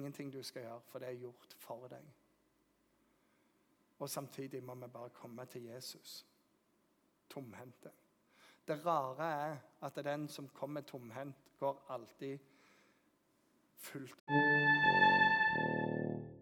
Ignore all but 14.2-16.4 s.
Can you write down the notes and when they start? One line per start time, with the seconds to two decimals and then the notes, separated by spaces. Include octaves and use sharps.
14.31 D3 A5
14.83 F#1
15.50 D#1